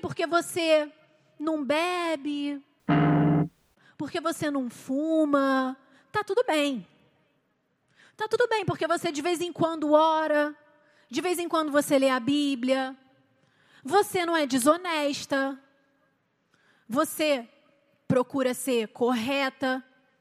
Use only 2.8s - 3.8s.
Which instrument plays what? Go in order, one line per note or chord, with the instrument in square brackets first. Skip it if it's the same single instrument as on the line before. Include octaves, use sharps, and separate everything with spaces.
[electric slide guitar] F2 D#3 D4 G#4 F5